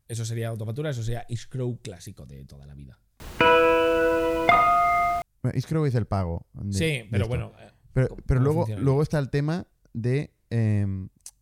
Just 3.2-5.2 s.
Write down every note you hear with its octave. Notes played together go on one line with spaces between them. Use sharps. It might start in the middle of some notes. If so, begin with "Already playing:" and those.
E4 B4
F5 D#6